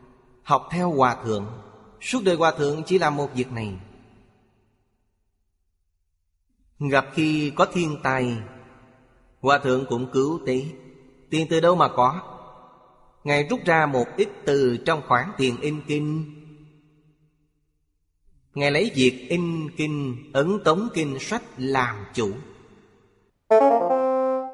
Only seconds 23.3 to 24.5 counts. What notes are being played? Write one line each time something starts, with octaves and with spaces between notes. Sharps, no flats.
A3
C#4
A#3
F3
C4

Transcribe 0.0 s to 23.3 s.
Học theo hòa thượng. Suốt đời Hòa Thượng chỉ làm một việc này. Gặp khi có thiên tai Hòa Thượng cũng cứu tế. Tiền từ đâu mà có? Ngài rút ra một ít từ trong khoản tiền in kinh. Ngài lấy việc in kinh, ấn tống kinh sách làm chủ.